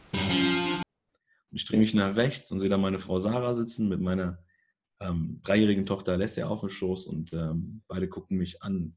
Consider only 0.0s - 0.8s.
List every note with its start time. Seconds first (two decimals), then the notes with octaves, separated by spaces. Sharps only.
0.14 F#2 G3
0.29 F3 C#4
0.64 D4